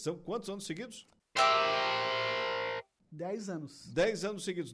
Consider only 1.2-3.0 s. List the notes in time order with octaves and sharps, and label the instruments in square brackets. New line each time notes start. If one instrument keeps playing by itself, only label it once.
[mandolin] G4 E5 D6 [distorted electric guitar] A#4 C5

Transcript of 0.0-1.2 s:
São quantos anos seguidos?